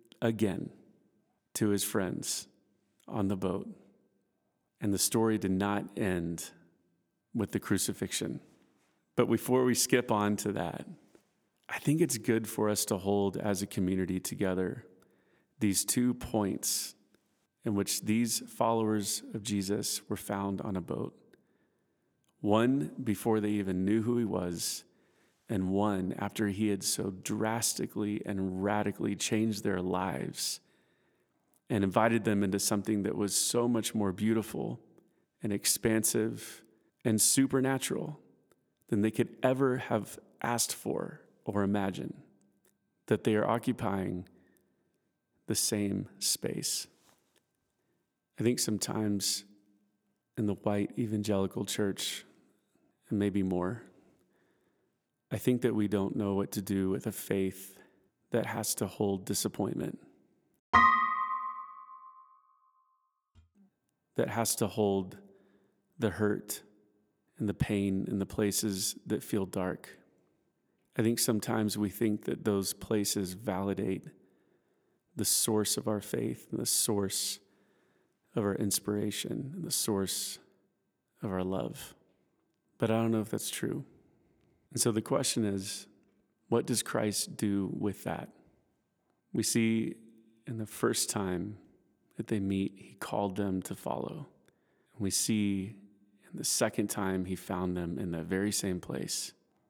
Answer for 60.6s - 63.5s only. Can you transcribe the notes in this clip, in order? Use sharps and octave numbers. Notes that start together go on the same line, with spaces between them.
C6 C#6 D#6 A#6 B6